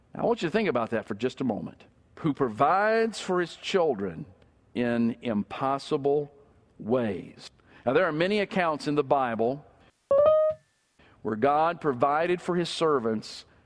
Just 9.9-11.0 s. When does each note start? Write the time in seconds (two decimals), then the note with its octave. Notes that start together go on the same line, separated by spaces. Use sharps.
10.11 C#5
10.18 D5
10.26 D#5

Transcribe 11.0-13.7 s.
where God provided for his servants